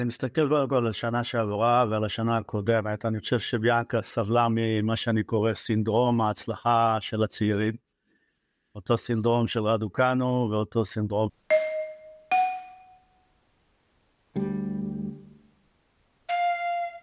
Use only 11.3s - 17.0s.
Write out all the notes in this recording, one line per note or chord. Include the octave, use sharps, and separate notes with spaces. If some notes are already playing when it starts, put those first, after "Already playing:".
D#5
F#5
D2 G3
F5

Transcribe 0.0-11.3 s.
מסתכל קודם כל על השנה שעברה ועל השנה הקודמת, אני חושב שביאנקה סבלה ממה שאני קורא סינדרום ההצלחה של הצעירים. אותו סינדרום של רדוקנו ואותו סינדרום